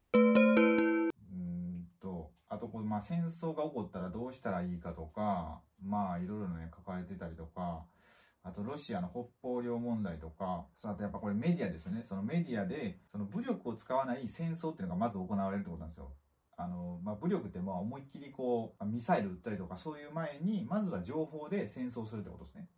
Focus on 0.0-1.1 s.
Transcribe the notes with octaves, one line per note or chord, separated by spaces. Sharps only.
A3 B4
A3 C5
E4 B4
E4